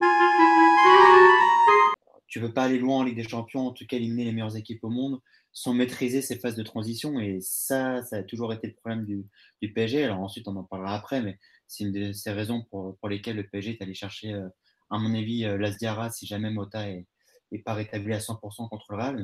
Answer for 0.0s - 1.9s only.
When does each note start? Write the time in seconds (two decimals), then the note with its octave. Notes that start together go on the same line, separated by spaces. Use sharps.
0.02 F4 G#5
0.20 F4
0.39 E4
0.57 E4
0.77 C6
0.85 F#4 B5
0.95 G4 A#5
1.06 F#4
1.12 A5
1.29 B5
1.40 A#5
1.67 G#4 C6